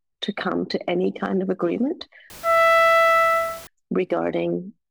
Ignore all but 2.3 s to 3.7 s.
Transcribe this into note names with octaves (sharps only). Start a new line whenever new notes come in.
E5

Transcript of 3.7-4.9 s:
regarding